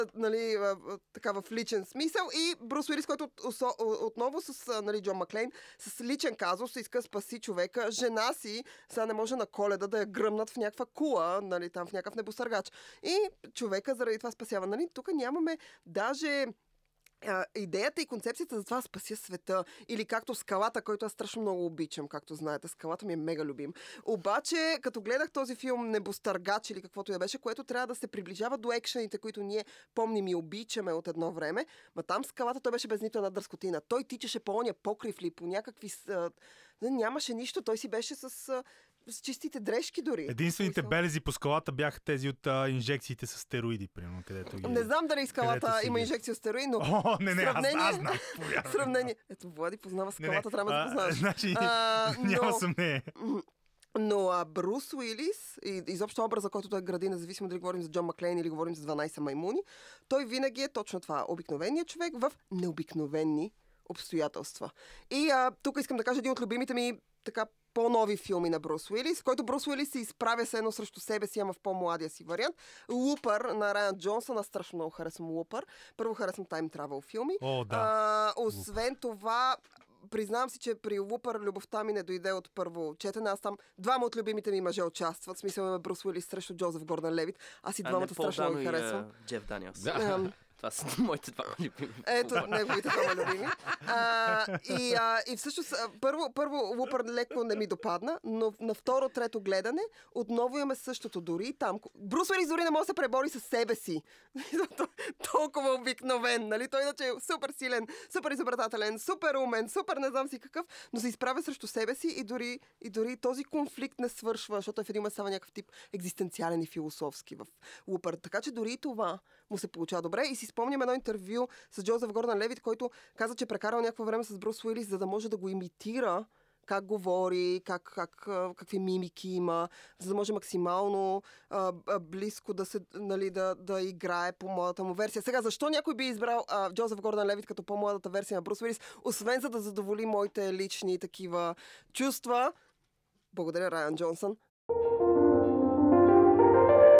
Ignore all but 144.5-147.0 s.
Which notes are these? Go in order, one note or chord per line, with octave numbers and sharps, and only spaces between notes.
A#4
A#4
F4
D4
C4
C4
D4
F4
G4
G4
A#4
C5
D5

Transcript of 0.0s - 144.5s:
нали, така в личен смисъл и Брус Уилис, който от, отново с нали, Джон Маклейн, с личен казус иска спаси човека. Жена си сега не може на коледа да я гръмнат в някаква кула, нали, там в някакъв небосъргач. И човека заради това спасява. Нали, тук нямаме даже идеята и концепцията за това спася света. Или както скалата, който аз страшно много обичам, както знаете. Скалата ми е мега любим. Обаче, като гледах този филм Небостъргач или каквото я беше, което трябва да се приближава до екшените, които ние помним и обичаме от едно време, ма там скалата той беше без нито една дръскотина. Той тичаше по оня покрив ли, по някакви... А, нямаше нищо, той си беше с, а, с чистите дрежки дори. Единствените Смисъл. белези по скалата бяха тези от а, инжекциите с стероиди, примерно, където ги... Не знам дали скалата има инжекция стероид, но О, не, не, аз, сравнение- аз знам. повярвай. сравнение. Ето, Влади познава Не, не, скалата, трябва да а, запознаваш. Значи, А, няма но- съмнение. Но а, Брус Уилис и изобщо образа, който той гради, независимо дали говорим за Джон Маклейн или говорим за 12 маймуни, той винаги е точно това. Обикновеният човек в необикновени обстоятелства. И а, тук искам да кажа един от любимите ми така по-нови филми на Брус Уилис, който Брус Уилис се изправя се едно срещу себе си, ама в по-младия си вариант. Лупър на Райан Джонсън, аз страшно много харесвам Лупър. Първо харесвам тайм травел филми. О, да. А, освен това, признавам си, че при Лупър любовта ми не дойде от първо четене. Аз там двама от любимите ми мъже участват. В смисъл имаме Брус Уилис срещу Джозеф Гордън Левит. Аз и двамата страшно ги харесвам. а, Джеф Даниелс. Да. Това са моите два любими. Ето, неговите двама любими. А, и, а, и всъщност, първо, първо Лупър леко не ми допадна, но на второ, трето гледане отново имаме същото дори там. Брус Уилис дори не може да се пребори с себе си. Толкова обикновен, нали? Той иначе е супер силен, супер изобретателен, супер умен, супер не знам си какъв, но се изправя срещу себе си и дори, и дори този конфликт не свършва, защото е в един момент става някакъв тип екзистенциален и философски в Лупър. Така че дори и това му се получава добре. И си спомням едно интервю с Джозеф Гордан Левит, който каза, че е прекарал някакво време с Брус Уилис, за да може да го имитира как говори, как, как, какви мимики има, за да може максимално а, а, близко да, се, нали, да, да играе по младата му версия. Сега, защо някой би избрал а, Джозеф Гордан Левит като по-младата версия на Брус Уилис, освен за да задоволи моите лични такива чувства? Благодаря, Райан Джонсън.